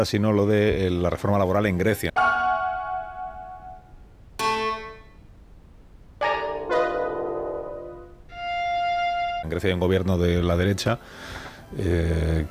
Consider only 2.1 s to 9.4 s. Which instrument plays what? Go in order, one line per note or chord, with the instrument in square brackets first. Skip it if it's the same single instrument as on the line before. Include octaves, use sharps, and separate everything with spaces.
[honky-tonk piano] E5 F#5 G#5 C#6 F6
[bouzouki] A3
[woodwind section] C2 D3 [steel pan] D5 G#5 A#5
[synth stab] F4 B4 D#5
[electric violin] F5